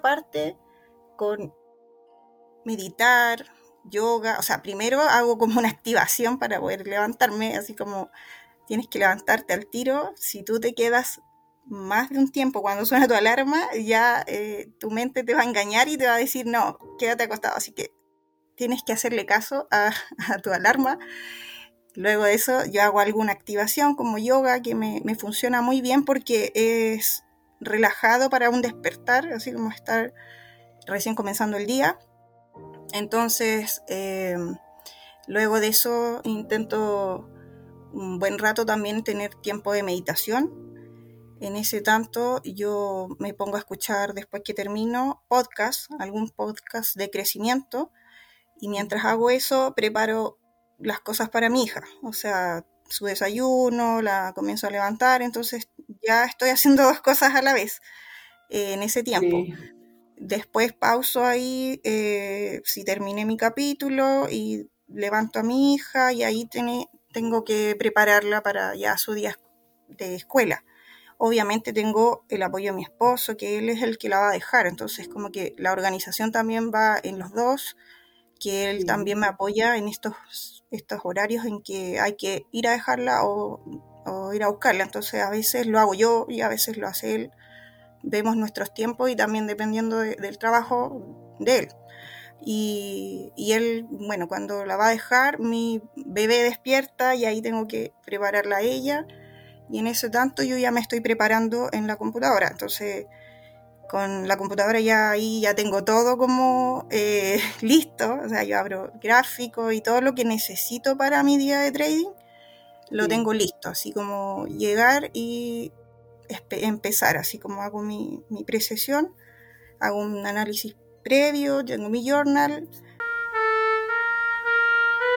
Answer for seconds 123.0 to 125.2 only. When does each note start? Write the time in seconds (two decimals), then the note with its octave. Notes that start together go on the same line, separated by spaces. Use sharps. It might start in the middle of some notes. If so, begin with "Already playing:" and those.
Already playing: A#4
123.34 A4
123.89 A#4
124.45 A#4
125.01 B4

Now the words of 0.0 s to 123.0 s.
parte con meditar, yoga, o sea, primero hago como una activación para poder levantarme, así como tienes que levantarte al tiro. Si tú te quedas más de un tiempo cuando suena tu alarma, ya eh, tu mente te va a engañar y te va a decir, no, quédate acostado. Así que tienes que hacerle caso a, tu alarma. Luego de eso yo hago alguna activación como yoga que me, funciona muy bien porque es relajado para un despertar, así como estar recién comenzando el día. Entonces, eh, luego de eso intento un buen rato también tener tiempo de meditación. En ese tanto yo me pongo a escuchar después que termino podcast, algún podcast de crecimiento y mientras hago eso preparo las cosas para mi hija, o sea, su desayuno, la comienzo a levantar, entonces ya estoy haciendo dos cosas a la vez eh, en ese tiempo. Después pauso ahí eh, si terminé mi capítulo y levanto a mi hija y ahí tengo que prepararla para ya su día de escuela. Obviamente tengo el apoyo de mi esposo, que él es el que la va a dejar, entonces como que la organización también va en los dos, que él también me apoya en estos, estos horarios en que hay que ir a dejarla o, ir a buscarla, entonces a veces lo hago yo y a veces lo hace él. Vemos nuestros tiempos y también dependiendo del trabajo de él. Y, él, bueno, cuando la va a dejar, mi bebé despierta y ahí tengo que prepararla a ella. Y en ese tanto yo ya me estoy preparando en la computadora. Entonces, con la computadora ya ahí ya tengo todo como eh, listo. O sea, yo abro gráfico y todo lo que necesito para mi día de trading, lo tengo listo. Así como llegar y empezar, así como hago mi, precesión, hago un análisis previo, tengo mi journal,